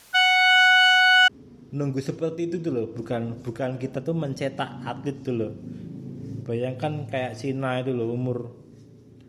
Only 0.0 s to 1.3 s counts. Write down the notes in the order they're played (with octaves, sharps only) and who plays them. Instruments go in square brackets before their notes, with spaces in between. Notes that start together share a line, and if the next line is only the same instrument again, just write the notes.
[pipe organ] F#5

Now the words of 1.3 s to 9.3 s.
nunggu seperti itu loh bukan bukan kita tuh mencetak atlet loh. Bayangkan kayak Cina itu loh umur